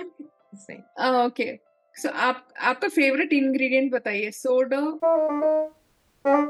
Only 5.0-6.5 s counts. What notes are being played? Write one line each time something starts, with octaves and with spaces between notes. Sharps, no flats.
E4
D#4
D4
D#4
C#4
D4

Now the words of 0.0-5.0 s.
ओके सो आप आपका फेवरेट इंग्रेडिएंट बताइए सोडो